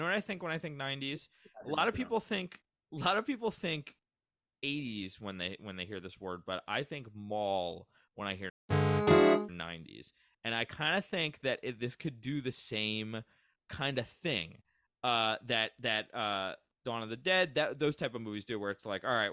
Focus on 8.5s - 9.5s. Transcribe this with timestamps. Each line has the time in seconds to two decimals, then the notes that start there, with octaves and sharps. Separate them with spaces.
8.70 G2 D3 G#3
9.07 F3 D4 E4 F#4 G#4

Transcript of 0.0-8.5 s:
know what I think when I think 90s. A lot of people think a lot of people think 80s when they when they hear this word, but I think mall when I hear